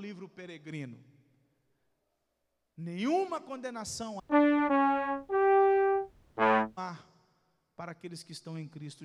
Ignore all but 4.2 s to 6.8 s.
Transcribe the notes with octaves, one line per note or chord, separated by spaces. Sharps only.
D4
C#4
G4
A2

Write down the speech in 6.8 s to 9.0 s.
há para aqueles que estão em Cristo